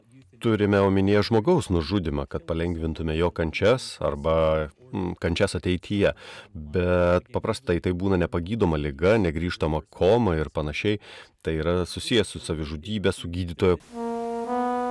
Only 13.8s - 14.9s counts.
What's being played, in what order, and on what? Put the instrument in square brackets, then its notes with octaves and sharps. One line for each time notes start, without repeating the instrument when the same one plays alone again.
[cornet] A#3
B3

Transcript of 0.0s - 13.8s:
turime omenyje žmogaus nužudimą, kad palengvintume jo kančias arba mm, kančias ateityje. Bet paprastai tai būna nepagydoma lyga, negryžtama koma ir panašiai. Tai yra susijęs su savižudybė, su gydytojo